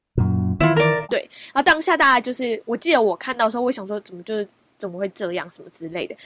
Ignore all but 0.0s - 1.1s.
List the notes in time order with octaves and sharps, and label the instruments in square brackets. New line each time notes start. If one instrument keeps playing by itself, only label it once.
[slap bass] F#2 A#2
[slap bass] D#3 E3 [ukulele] E4 F4
[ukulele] A#4 D5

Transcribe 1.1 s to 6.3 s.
对，然后当下大家就是，我记得我看到的时候，我想说，怎么就是。怎么会这样？什么之类的？